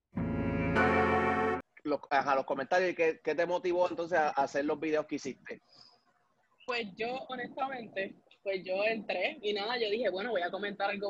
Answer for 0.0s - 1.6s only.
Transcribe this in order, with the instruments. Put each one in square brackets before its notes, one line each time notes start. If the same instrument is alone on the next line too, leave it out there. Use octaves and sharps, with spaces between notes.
[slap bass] A1 E3 A#3 [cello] F2 C#3
[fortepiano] C3 C4 F#6 [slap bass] A3 [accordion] F#4 A4